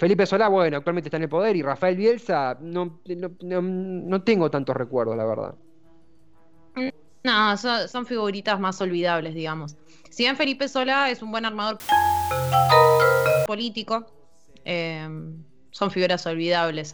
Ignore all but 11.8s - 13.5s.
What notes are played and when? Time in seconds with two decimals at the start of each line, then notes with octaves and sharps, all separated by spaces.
11.89 F2 G#5
12.31 C3
12.52 F5 G5 E6
12.69 A#4 B4 D#5 A#5 B5 D#6
13.00 B4 C5 E6 F6
13.26 C#3 D#5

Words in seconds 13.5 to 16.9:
político, eh, son figuras olvidables